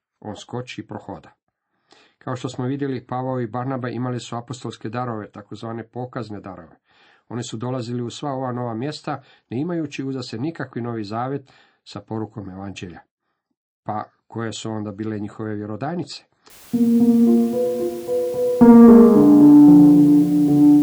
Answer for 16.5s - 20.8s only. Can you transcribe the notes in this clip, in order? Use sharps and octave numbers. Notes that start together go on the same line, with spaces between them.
A#3
A#3
F4
B4
F4
B4
B4
A#3
G#3
D3
D3
F3
D3
D3
D3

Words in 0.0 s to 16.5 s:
On skoči i prohoda. Kao što smo vidjeli, Pavao i Barnaba imali su apostolske darove, takozvane pokazne darove. Oni su dolazili u sva ova nova mjesta, ne imajući uza se nikakvi novi zavet sa porukom evanđelja. Pa koje su onda bile njihove vjerodajnice?